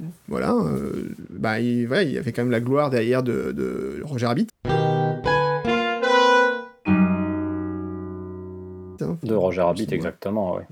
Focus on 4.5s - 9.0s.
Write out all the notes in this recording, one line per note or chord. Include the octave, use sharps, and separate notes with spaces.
B2 D#3 G4
D3 B4 G#5
A#3 F4
C4 B4
F#2 G3 D#4 D#7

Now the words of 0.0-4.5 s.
voilà, bah, il, voilà, il avait quand même la gloire derrière de, de Roger Rabbit.